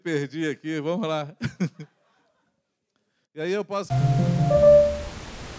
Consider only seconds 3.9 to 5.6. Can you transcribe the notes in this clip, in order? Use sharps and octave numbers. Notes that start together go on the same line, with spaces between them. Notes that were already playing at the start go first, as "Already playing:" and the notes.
Already playing: C3 F5
D3
F3
D3
D5
D2
D5